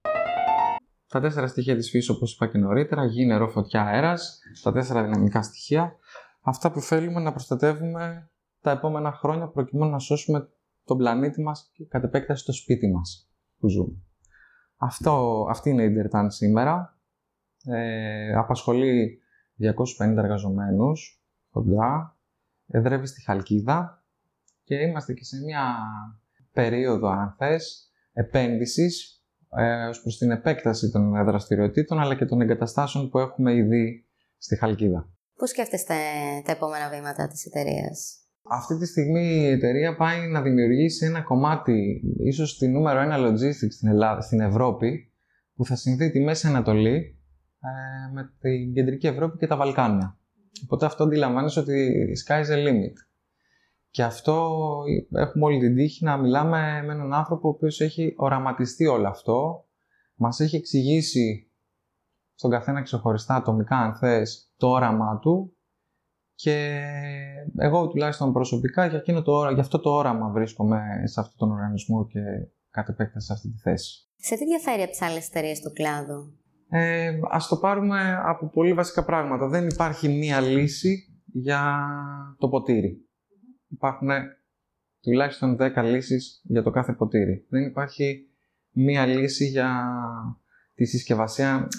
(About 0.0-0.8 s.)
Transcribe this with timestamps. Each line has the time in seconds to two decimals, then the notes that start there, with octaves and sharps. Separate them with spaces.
0.05 D#5
0.15 E5
0.26 F5
0.37 F#5
0.47 A5
0.58 A#5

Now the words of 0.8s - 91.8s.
Τα τέσσερα στοιχεία της φύσης, όπως είπα και νωρίτερα, γη, νερό, φωτιά, αέρας, τα τέσσερα δυναμικά στοιχεία, αυτά που θέλουμε να προστατεύουμε τα επόμενα χρόνια προκειμένου να σώσουμε τον πλανήτη μας και κατ' επέκταση το σπίτι μας που ζούμε. Αυτό, αυτή είναι η Ιντερτάν σήμερα. Ε, απασχολεί 250 εργαζομένους κοντά, εδρεύει στη Χαλκίδα και είμαστε και σε μια περίοδο, αν θες, επένδυσης ε, ως προς την επέκταση των δραστηριοτήτων αλλά και των εγκαταστάσεων που έχουμε ήδη στη Χαλκίδα. Πώς σκέφτεστε τα επόμενα βήματα της εταιρείας; Αυτή τη στιγμή η εταιρεία πάει να δημιουργήσει ένα κομμάτι, ίσως τη νούμερο ένα logistics στην, Ελλάδα, στην Ευρώπη, που θα συνδύει τη Μέση Ανατολή ε, με την Κεντρική Ευρώπη και τα Βαλκάνια. Οπότε αυτό αντιλαμβάνεσαι ότι sky is a limit. Και αυτό έχουμε όλη την τύχη να μιλάμε με έναν άνθρωπο ο οποίος έχει οραματιστεί όλο αυτό, μας έχει εξηγήσει στον καθένα ξεχωριστά ατομικά αν θες το όραμά του και εγώ τουλάχιστον προσωπικά για, εκείνο το, για αυτό το όραμα βρίσκομαι σε αυτόν τον οργανισμό και κατ' επέκταση σε αυτή τη θέση. Σε τι διαφέρει από τις άλλες εταιρείες του κλάδου, ε, ας το πάρουμε από πολύ βασικά πράγματα. Δεν υπάρχει μία λύση για το ποτήρι. Υπάρχουν τουλάχιστον 10 λύσεις για το κάθε ποτήρι. Δεν υπάρχει μία λύση για τη συσκευασία.